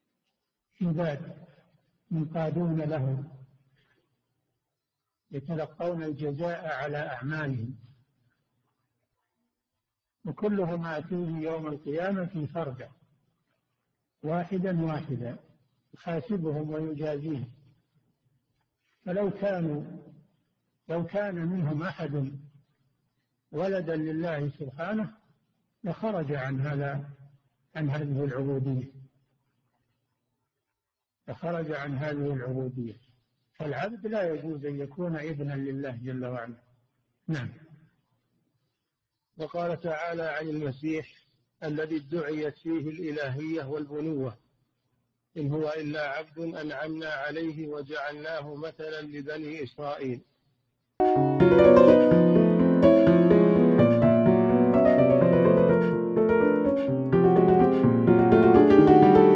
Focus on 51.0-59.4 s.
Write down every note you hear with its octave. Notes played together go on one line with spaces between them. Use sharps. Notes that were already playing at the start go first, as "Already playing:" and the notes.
Already playing: D#4 F#4
C#3
F#3 F4
B4
D5
B3 C#5
C5
D#4 B4
F3
A3
C4
E4 C#5
F3
G#3
B3
A#2 D5
A#2 E5
F#3
B3
C#4 E5
D#5
C3 D5
C#5
F3 C5
B4
A3 C5
B4
F3 A#4
F3
A3 A4
A#4
D4 B4
C#4
C3
F3 G4
F#4
G#3 F#4
F#4
C4 G4
A#2
F#3 F4
F#4
A3 F4
F#4
D4 G#4
G4
D#3
F#4
G3 G4
A4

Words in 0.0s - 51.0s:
عباد. منقادون له يتلقون الجزاء على أعمالهم. وكلهم آتيه يوم القيامة فردا واحدا واحدا يحاسبهم ويجازيهم. فلو كانوا لو كان منهم أحد ولدا لله سبحانه لخرج عن هذا عن هذه العبودية. لخرج عن هذه العبودية. فالعبد لا يجوز أن يكون ابنا لله جل وعلا. نعم. وقال تعالى عن المسيح الذي ادعيت فيه الإلهية والبنوة إن هو إلا عبد أنعمنا عليه وجعلناه مثلا لبني إسرائيل.